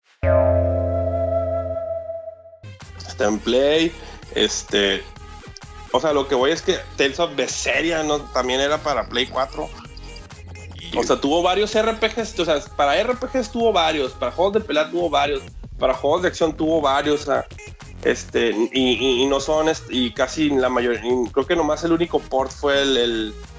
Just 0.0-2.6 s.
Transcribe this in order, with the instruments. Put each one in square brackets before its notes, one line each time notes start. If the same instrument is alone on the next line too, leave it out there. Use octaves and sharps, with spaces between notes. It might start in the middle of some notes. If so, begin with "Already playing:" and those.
[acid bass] F2 [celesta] C#5 D#5 [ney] E5